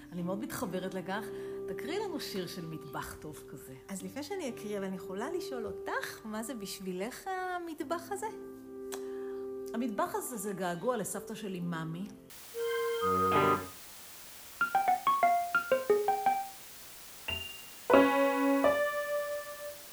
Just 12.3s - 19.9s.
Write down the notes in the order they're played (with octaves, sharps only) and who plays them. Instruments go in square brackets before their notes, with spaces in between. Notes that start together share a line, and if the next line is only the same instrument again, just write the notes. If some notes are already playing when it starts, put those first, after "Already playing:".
[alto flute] A#4 [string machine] C6 G6
[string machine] F#2 [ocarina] D#6
[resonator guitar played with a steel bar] B2 D3 G3
[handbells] F6
G5
F#5
C#6
F5
F6
C5
G#4
G5
G5
[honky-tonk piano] F7
C#4 B4
D5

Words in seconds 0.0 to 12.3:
אני מאוד מתחברת לכך. תקריאי לנו שיר של מטבח טוב כזה. אז לפני שאני אקריא, אבל אני יכולה לשאול אותך, מה זה בשבילך המטבח הזה? המטבח הזה זה געגוע לסבתא שלי, מאמי.